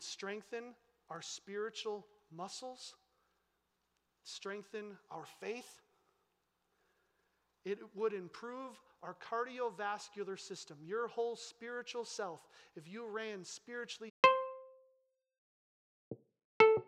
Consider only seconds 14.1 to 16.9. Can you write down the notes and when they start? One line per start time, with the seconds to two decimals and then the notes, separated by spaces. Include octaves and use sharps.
14.24 C5
16.60 A4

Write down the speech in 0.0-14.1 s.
strengthen our spiritual muscles, strengthen our faith. It would improve our cardiovascular system, your whole spiritual self. If you ran spiritually